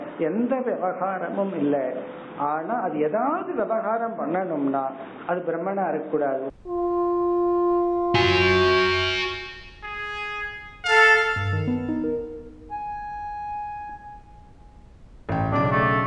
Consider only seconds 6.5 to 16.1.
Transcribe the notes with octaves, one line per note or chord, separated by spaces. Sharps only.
F4
F#4 G#5
G#4
A4 F5
G2
D#3
B3
D#4
A#4
G#5
A1 G5
B1 C#3 D4 D6
A3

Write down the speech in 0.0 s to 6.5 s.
எந்த விவகாரமும் இல்லை. ஆனா அது ஏதாவது விவகாரம் பண்ணணும்னா அது பிரம்மனா இருக்கக்கூடாது.